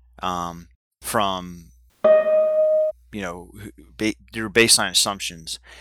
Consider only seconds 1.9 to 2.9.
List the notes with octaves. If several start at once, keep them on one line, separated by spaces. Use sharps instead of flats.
D#5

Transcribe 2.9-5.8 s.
you know ba- your baseline assumptions,